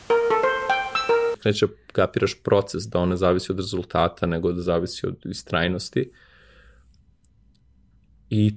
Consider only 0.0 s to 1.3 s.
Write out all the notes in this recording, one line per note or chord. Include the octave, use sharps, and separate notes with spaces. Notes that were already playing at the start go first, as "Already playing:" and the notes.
A#4
A4
C5
G5
E6
A#4